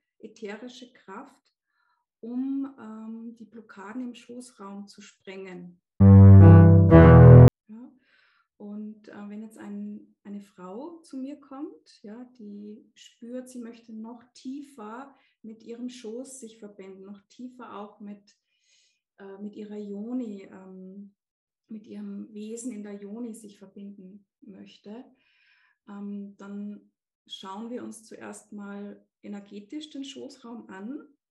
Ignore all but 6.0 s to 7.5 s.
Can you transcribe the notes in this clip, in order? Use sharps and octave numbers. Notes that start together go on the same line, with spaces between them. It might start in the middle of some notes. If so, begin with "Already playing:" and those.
Already playing: G2
E3
E2 B2 E3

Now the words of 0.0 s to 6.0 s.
ätherische Kraft, um ähm, die Blockaden im Schoßraum zu sprengen.